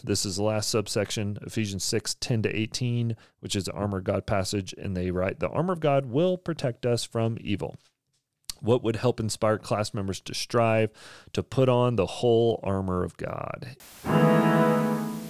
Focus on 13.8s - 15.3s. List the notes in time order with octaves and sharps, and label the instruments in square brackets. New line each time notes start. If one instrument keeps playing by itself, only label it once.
[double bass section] D#3 E3 G#3 A3 B3